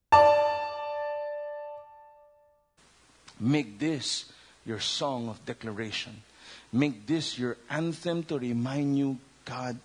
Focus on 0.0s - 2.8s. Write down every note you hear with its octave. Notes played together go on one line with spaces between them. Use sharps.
D5 A5